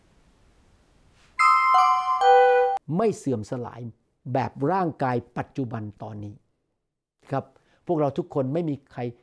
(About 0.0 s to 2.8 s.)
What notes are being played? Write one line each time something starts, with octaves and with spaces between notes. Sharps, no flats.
C6 D#6 E6 C7
F#5 D6
B4 G5